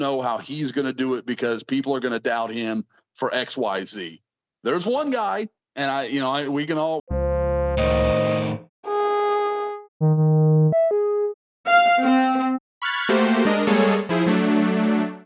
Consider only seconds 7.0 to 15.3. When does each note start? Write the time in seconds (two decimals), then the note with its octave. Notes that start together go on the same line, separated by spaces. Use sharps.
7.11 C#2 F3 C5
7.78 A2 D#3 D#5
8.87 G#4
10.00 D#3
10.17 D#3
10.72 E5
10.91 G#4
11.68 F5
12.02 C4
12.82 B5 C#6 F6 F#6 G#6 A6
13.09 A3 A#3 F#4 G4 C5
13.45 G#3 D4 A#4 D#5
13.67 G3 G#3 A#3 G#4 A4 C#5
14.09 F3 E4 G#4 C5
14.26 F#3 A3 D4